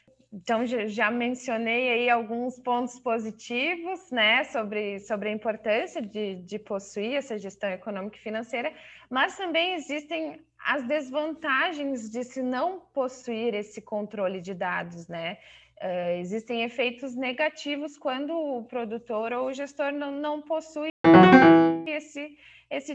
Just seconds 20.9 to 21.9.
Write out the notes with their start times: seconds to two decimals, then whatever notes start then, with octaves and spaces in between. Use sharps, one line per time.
21.04 E3
21.14 F#3
21.23 F#4
21.32 C4
21.42 E3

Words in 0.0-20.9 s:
Então, já mencionei aí alguns pontos positivos, né, sobre, sobre a importância de, de possuir essa gestão econômica e financeira, mas também existem as desvantagens de se não possuir esse controle de dados, né? Uh, existem efeitos negativos quando o produtor ou o gestor não, não possui